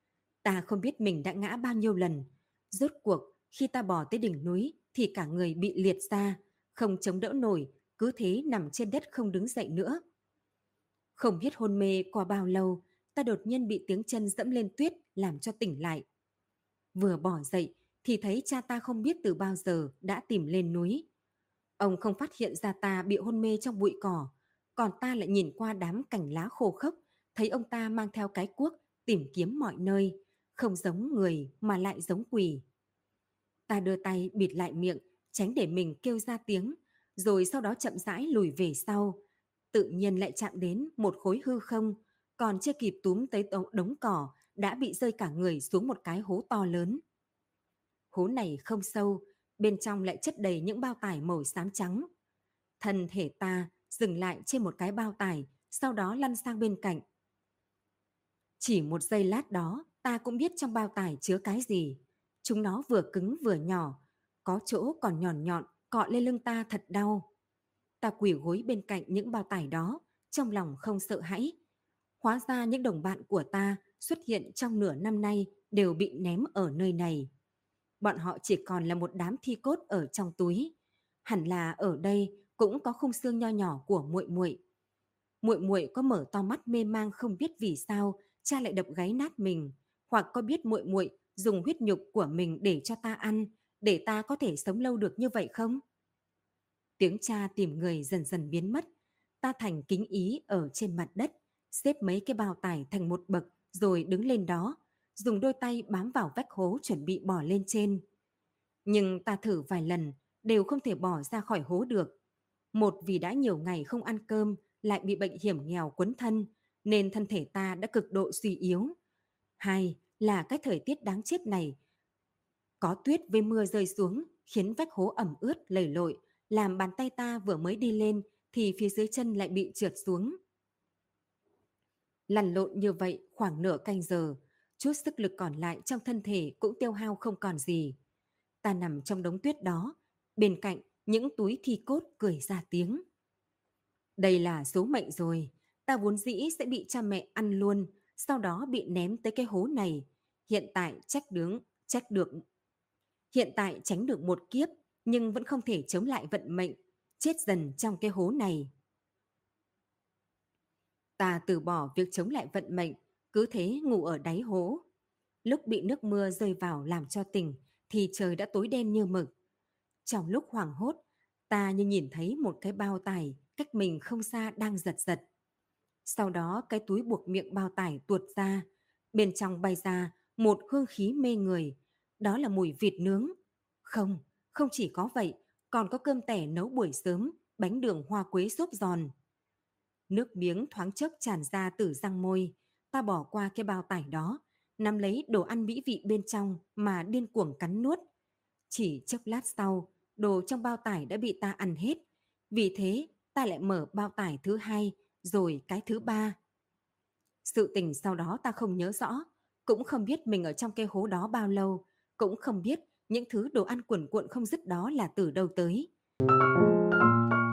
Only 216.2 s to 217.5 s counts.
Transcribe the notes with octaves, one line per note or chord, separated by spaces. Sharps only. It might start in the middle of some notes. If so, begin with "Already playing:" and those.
Already playing: C3
E6
C#6 F6
F3 G#3
F6
A#2 C6 E6
C#6 F6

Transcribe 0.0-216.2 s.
Ta không biết mình đã ngã bao nhiêu lần, rốt cuộc khi ta bò tới đỉnh núi thì cả người bị liệt ra, không chống đỡ nổi, cứ thế nằm trên đất không đứng dậy nữa. Không biết hôn mê qua bao lâu, ta đột nhiên bị tiếng chân dẫm lên tuyết làm cho tỉnh lại. Vừa bỏ dậy thì thấy cha ta không biết từ bao giờ đã tìm lên núi. Ông không phát hiện ra ta bị hôn mê trong bụi cỏ, còn ta lại nhìn qua đám cành lá khô khốc, thấy ông ta mang theo cái cuốc tìm kiếm mọi nơi, không giống người mà lại giống quỷ. Ta đưa tay bịt lại miệng, tránh để mình kêu ra tiếng, rồi sau đó chậm rãi lùi về sau. Tự nhiên lại chạm đến một khối hư không, còn chưa kịp túm tới đống cỏ, đã bị rơi cả người xuống một cái hố to lớn. Hố này không sâu, bên trong lại chất đầy những bao tải màu xám trắng. Thân thể ta dừng lại trên một cái bao tải, sau đó lăn sang bên cạnh. Chỉ một giây lát đó, ta cũng biết trong bao tải chứa cái gì. Chúng nó vừa cứng vừa nhỏ, có chỗ còn nhọn nhọn, cọ lên lưng ta thật đau. Ta quỷ gối bên cạnh những bao tải đó, trong lòng không sợ hãi. Hóa ra những đồng bạn của ta xuất hiện trong nửa năm nay đều bị ném ở nơi này. Bọn họ chỉ còn là một đám thi cốt ở trong túi. Hẳn là ở đây cũng có khung xương nho nhỏ của muội muội. Muội muội có mở to mắt mê mang không biết vì sao cha lại đập gáy nát mình, hoặc có biết muội muội dùng huyết nhục của mình để cho ta ăn, để ta có thể sống lâu được như vậy không? Tiếng cha tìm người dần dần biến mất, ta thành kính ý ở trên mặt đất, xếp mấy cái bao tải thành một bậc rồi đứng lên đó, dùng đôi tay bám vào vách hố chuẩn bị bỏ lên trên. Nhưng ta thử vài lần, đều không thể bỏ ra khỏi hố được. Một vì đã nhiều ngày không ăn cơm, lại bị bệnh hiểm nghèo quấn thân, nên thân thể ta đã cực độ suy yếu. Hai là cái thời tiết đáng chết này. Có tuyết với mưa rơi xuống, khiến vách hố ẩm ướt lầy lội, làm bàn tay ta vừa mới đi lên thì phía dưới chân lại bị trượt xuống. Lăn lộn như vậy khoảng nửa canh giờ, chút sức lực còn lại trong thân thể cũng tiêu hao không còn gì. Ta nằm trong đống tuyết đó, bên cạnh những túi thi cốt cười ra tiếng. Đây là số mệnh rồi, ta vốn dĩ sẽ bị cha mẹ ăn luôn, sau đó bị ném tới cái hố này. Hiện tại trách đứng, trách được. Hiện tại tránh được một kiếp, nhưng vẫn không thể chống lại vận mệnh, chết dần trong cái hố này. Ta từ bỏ việc chống lại vận mệnh, cứ thế ngủ ở đáy hố. Lúc bị nước mưa rơi vào làm cho tỉnh, thì trời đã tối đen như mực. Trong lúc hoảng hốt, ta như nhìn thấy một cái bao tải cách mình không xa đang giật giật. Sau đó cái túi buộc miệng bao tải tuột ra, bên trong bay ra một hương khí mê người, đó là mùi vịt nướng. Không, không chỉ có vậy, còn có cơm tẻ nấu buổi sớm, bánh đường hoa quế xốp giòn. Nước miếng thoáng chốc tràn ra từ răng môi, ta bỏ qua cái bao tải đó, nắm lấy đồ ăn mỹ vị bên trong mà điên cuồng cắn nuốt. Chỉ chốc lát sau, đồ trong bao tải đã bị ta ăn hết. Vì thế, ta lại mở bao tải thứ hai, rồi cái thứ ba. Sự tình sau đó ta không nhớ rõ, cũng không biết mình ở trong cái hố đó bao lâu, cũng không biết những thứ đồ ăn cuộn cuộn không dứt đó là từ đâu tới.